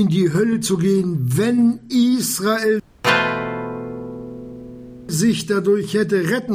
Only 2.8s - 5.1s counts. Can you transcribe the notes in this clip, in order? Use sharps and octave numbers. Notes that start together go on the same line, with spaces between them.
B2 E3 A3 F4 B4 C5